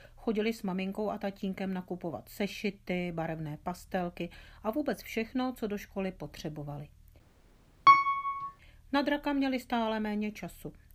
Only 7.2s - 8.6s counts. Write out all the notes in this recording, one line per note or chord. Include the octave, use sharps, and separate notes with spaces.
C#6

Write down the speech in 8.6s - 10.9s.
Na draka měli stále méně času.